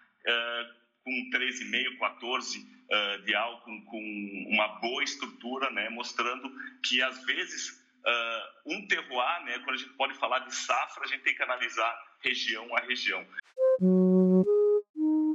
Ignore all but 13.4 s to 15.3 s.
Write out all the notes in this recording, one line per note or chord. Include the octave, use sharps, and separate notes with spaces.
C5
F#3
G#4
D#4